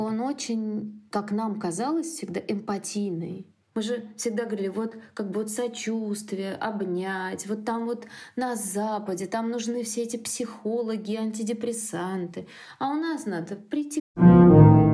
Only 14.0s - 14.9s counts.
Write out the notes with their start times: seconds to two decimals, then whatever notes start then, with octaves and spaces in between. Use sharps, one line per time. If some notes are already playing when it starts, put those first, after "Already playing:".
14.17 C#2 B2 F3
14.49 A1 A2 D#3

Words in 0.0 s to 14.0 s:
он очень, как нам казалось, всегда эмпатийный. Мы же всегда говорили, вот как бы вот сочувствие, обнять, вот там вот на Западе, там нужны все эти психологи, антидепрессанты. А у нас надо прийти